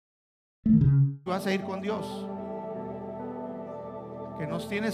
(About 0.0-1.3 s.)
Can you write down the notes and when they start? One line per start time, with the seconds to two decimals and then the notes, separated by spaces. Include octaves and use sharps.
0.66 A3
0.73 D#3
0.81 C#3